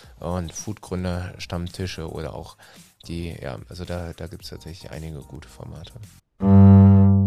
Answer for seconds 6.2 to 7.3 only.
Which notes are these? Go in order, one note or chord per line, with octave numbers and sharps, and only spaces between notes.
G2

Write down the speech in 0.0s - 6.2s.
und Food Gründer Stammtische oder auch die, ja, also da, da gibt es tatsächlich einige gute Formate.